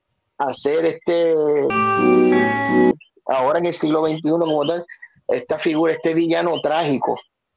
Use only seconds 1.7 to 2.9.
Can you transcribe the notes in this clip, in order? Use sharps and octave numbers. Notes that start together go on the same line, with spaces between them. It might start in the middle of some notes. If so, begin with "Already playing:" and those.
Already playing: A2 G4
F#3 B3 D#4 F#4
A2 C#4
F#3 B3 D#4 F#4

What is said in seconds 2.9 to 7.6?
ahora en el siglo XXI como tal, esta figura, este villano trágico,